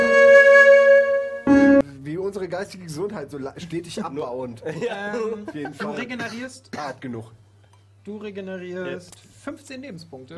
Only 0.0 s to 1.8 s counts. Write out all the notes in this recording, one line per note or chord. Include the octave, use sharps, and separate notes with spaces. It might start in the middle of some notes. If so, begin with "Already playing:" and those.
Already playing: A#3 C#5
C#4 C#5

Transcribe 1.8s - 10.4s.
wie unsere geistige Gesundheit so la- stetig abbauend. Ähm, Auf jeden du Fall. regenerierst, Hart genug. du regenerierst 15 Lebenspunkte.